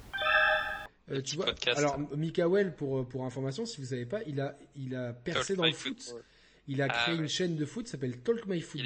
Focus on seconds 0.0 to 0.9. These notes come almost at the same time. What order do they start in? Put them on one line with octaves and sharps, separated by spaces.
G5 A6 D#5 E6 G#5